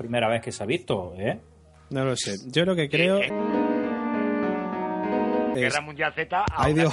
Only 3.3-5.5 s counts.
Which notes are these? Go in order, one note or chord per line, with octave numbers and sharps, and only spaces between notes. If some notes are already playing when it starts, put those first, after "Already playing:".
Already playing: G#3 D#4
A#3
D4
B3
A#3 D4
G#3
F#3
F#3 D#4
G#3
B3
A#3
B3